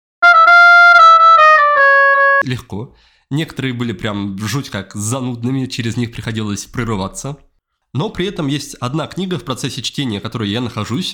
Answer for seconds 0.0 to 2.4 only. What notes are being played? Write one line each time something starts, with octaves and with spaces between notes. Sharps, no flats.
F5
E5
F5
F5
E5
E5
D#5
D5
C#5
C#5